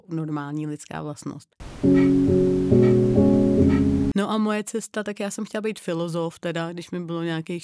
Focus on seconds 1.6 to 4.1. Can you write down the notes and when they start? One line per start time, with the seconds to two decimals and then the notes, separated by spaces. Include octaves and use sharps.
1.83 C#3 F#3 C#4
2.27 C#3 F#3 C#4
2.71 B2 G#3 C#4 F#4
3.14 B2 G#3 C#4 F#4
3.57 F2 C#3 G#3